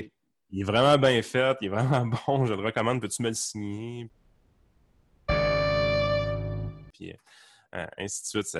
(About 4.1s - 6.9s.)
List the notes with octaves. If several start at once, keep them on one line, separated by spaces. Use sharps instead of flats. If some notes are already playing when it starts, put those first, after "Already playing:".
G#1 G#2 C#3 D5